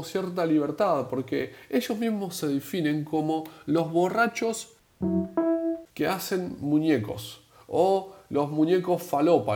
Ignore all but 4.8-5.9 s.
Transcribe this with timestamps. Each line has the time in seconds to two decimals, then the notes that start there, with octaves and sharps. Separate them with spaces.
5.01 F2 F#3 E4
5.37 E4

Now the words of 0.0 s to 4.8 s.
cierta libertad porque ellos mismos se definen como los borrachos